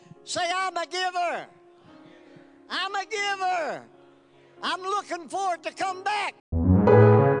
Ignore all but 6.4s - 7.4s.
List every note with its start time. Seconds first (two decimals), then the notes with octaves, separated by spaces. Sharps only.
6.52 E2
6.64 F#2
6.76 G#2
6.87 A2 G#4 B4
7.19 C#3